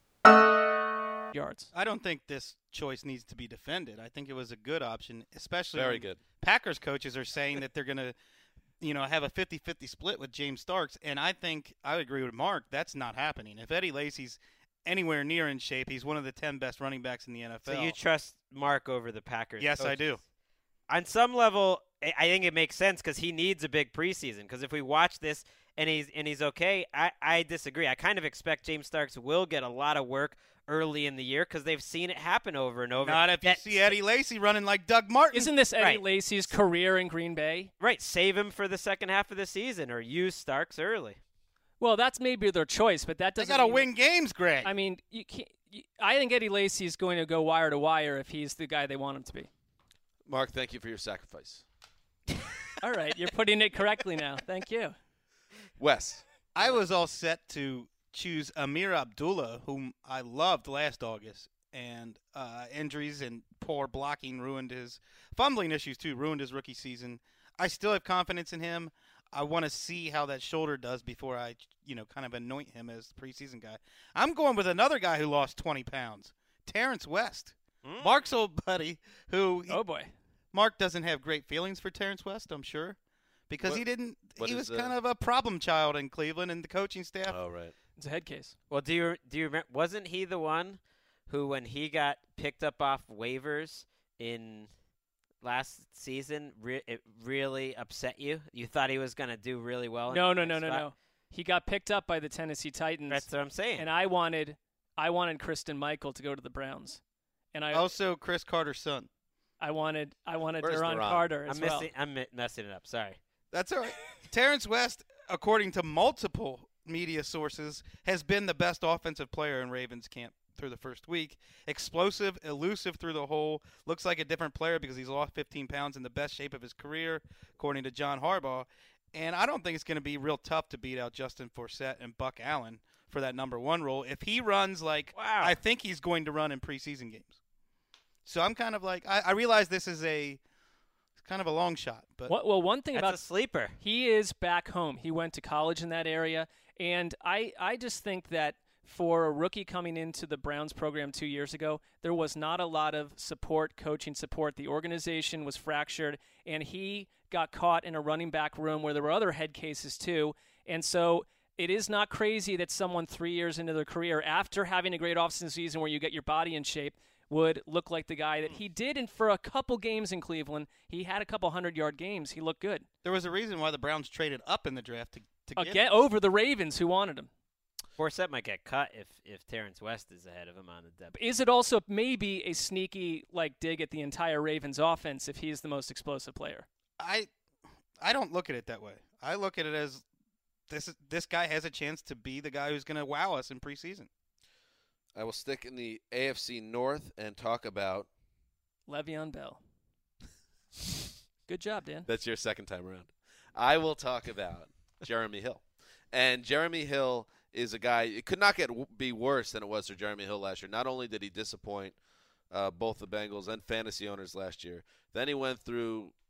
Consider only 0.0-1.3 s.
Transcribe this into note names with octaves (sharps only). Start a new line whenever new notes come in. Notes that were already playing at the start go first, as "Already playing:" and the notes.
A3 D#5 F#5 E6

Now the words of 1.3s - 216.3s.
yards. I don't think this choice needs to be defended. I think it was a good option, especially Very when good. Packers coaches are saying that they're going to, you know, have a 50-50 split with James Starks, and I think I agree with Mark. That's not happening. If Eddie Lacy's anywhere near in shape, he's one of the 10 best running backs in the NFL. So you trust Mark over the Packers? Yes, I do. On some level, I I think it makes sense because he needs a big preseason. Because if we watch this and he's and he's okay, I, I disagree. I kind of expect James Starks will get a lot of work early in the year because they've seen it happen over and over. Not if you That- see Eddie Lacy running like Doug Martin. Isn't this Eddie Right. Lacy's career in Green Bay? right. Save him for the second half of the season or use Starks early. Well, that's maybe their choice, but that doesn't. got to win games, Greg. I mean, you can't. You, I think Eddie Lacy is going to go wire to wire if he's the guy they want him to be. Mark, thank you for your sacrifice. All right, you're putting it correctly now. Thank you. Wes. I was all set to choose Ameer Abdullah, whom I loved last August, and uh, injuries and poor blocking ruined his fumbling issues too. Ruined his rookie season. I still have confidence in him. I want to see how that shoulder does before I, you know, kind of anoint him as the preseason guy. I'm going with another guy who lost 20 pounds, Terrence West, Mark's old buddy. Who Oh boy. Mark doesn't have great feelings for Terrence West, I'm sure, because What- he didn't. He was the- kind of a problem child in Cleveland, and the coaching staff. Oh, right. It's a head case. Well, do you do you remember? Wasn't he the one who, when he got picked up off waivers in last season, re- it really upset you? You thought he was going to do really well. in No, no, no, no, spot? no. He got picked up by the Tennessee Titans. That's what I'm saying. and I wanted, I wanted Christine Michael to go to the Browns, and I, Also, Cris Carter's son. I wanted, I wanted Where's Duron Duron? Carter as I'm well. missing. I'm messing it up. Sorry. That's all right. Terrence West, according to multiple media sources, has been the best offensive player in Ravens camp through the first week. Explosive, elusive through the hole. Looks like a different player because he's lost 15 pounds in the best shape of his career, according to John Harbaugh. And I don't think it's going to be real tough to beat out Justin Forsett and Buck Allen for that number one role. If he runs like Wow. I think he's going to run in preseason games. So I'm kind of like I, I realize this is a kind of a long shot, but What- well, one thing That's about a sleeper. He is back home. He went to college in that area, and I I just think that for a rookie coming into the Browns program 2 years ago, there was not a lot of support, coaching support. The organization was fractured and he got caught in a running back room where there were other head cases too. And so it is not crazy that someone 3 years into their career after having a great offseason season where you get your body in shape would look like the guy that hmm. he did and for a couple games in Cleveland, he had a couple 100-yard games. He looked good. There was a reason why the Browns traded up in the draft to, to get Again, him. over the Ravens who wanted him. Forsett might get cut if if Terrence West is ahead of him on the depth. Is it also maybe a sneaky like dig at the entire Ravens offense if he's the most explosive player? I I don't look at it that way. I look at it as this this guy has a chance to be the guy who's going to wow us in preseason. I will stick in the AFC North and talk about. Le'Veon Bell. Good job, Dan. That's your second time around. I will talk about Jeremy Hill. And Jeremy Hill is a guy. It could not get be worse than it was for Jeremy Hill last year. Not only did he disappoint uh, both the Bengals and fantasy owners last year, then he went through